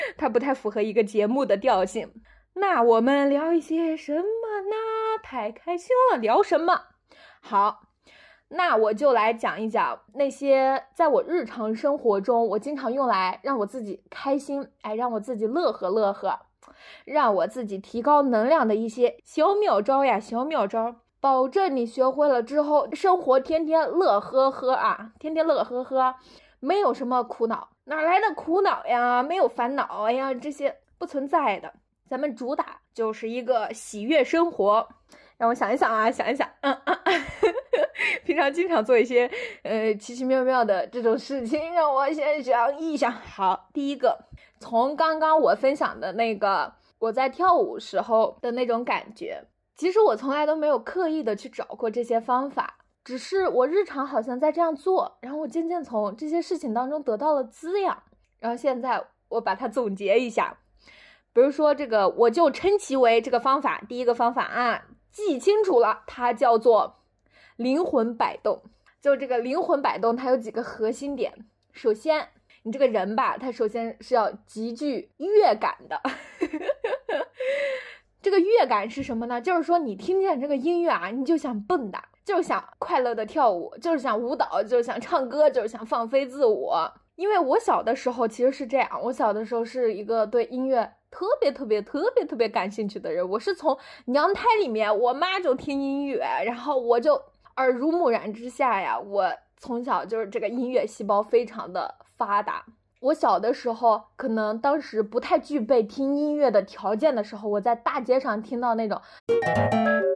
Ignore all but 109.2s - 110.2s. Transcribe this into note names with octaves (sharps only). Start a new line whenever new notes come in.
F#4 G4 A#4
E3 D#5 F#5 G5 A#6
E2 G#2 A#3
A3 F5 G5
D5 E6 G#6
G4 C#5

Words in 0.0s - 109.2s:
它不太符合一个节目的调性。那我们聊一些什么呢？太开心了，聊什么？好，那我就来讲一讲那些在我日常生活中我经常用来让我自己开心，哎，让我自己乐呵乐呵，让我自己提高能量的一些小妙招呀，小妙招，保证你学会了之后，生活天天乐呵呵啊，天天乐呵呵。没有什么苦恼，哪来的苦恼呀？没有烦恼，哎呀，这些不存在的。咱们主打就是一个喜悦生活。让我想一想啊，想一想，嗯嗯，平常经常做一些呃奇奇妙妙的这种事情，让我先想一想。好，第一个，从刚刚我分享的那个我在跳舞时候的那种感觉，其实我从来都没有刻意的去找过这些方法。只是我日常好像在这样做，然后我渐渐从这些事情当中得到了滋养，然后现在我把它总结一下，比如说这个，我就称其为这个方法，第一个方法啊，记清楚了，它叫做灵魂摆动。就这个灵魂摆动，它有几个核心点。首先，你这个人吧，他首先是要极具乐感的。这个乐感是什么呢？就是说你听见这个音乐啊，你就想蹦跶，就是想快乐的跳舞，就是想舞蹈，就是想唱歌，就是想放飞自我。因为我小的时候其实是这样，我小的时候是一个对音乐特别特别特别特别感兴趣的人。我是从娘胎里面，我妈就听音乐，然后我就耳濡目染之下呀，我从小就是这个音乐细胞非常的发达。我小的时候，可能当时不太具备听音乐的条件的时候，我在大街上听到那种